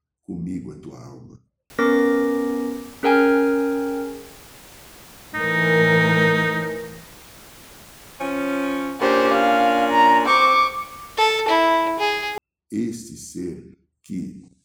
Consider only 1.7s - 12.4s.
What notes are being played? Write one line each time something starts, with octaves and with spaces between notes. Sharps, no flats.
B3 C#4 A#4 D6 A#6
C#4 G#4 A#4 G5 G#5 F6
A2 E3 D#4 A#4
F3 C#4
A#2 C#4 D4 G4 C5
F5
A#5
C4 C#6 D6
A4
E4
G#4